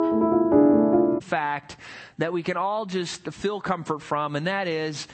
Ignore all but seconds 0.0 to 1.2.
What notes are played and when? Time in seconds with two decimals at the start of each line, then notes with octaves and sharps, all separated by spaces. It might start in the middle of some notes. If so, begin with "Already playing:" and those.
Already playing: E4 G#4
0.12 A3
0.21 E4
0.32 F4
0.52 D4 G#4
0.72 A3
0.93 F4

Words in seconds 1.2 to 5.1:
fact that we can all just feel comfort from, and that is